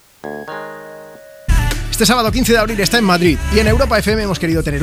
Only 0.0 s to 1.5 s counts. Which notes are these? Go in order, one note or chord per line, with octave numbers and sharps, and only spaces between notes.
D2 G#6
D#3 G#3 C#5 D#5 F#6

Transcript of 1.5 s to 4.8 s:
Este sábado 15 de abril está en Madrid y en Europa FM hemos querido tener